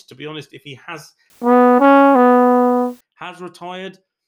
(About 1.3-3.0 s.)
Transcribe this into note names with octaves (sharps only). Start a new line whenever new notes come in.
B3
C#4
B3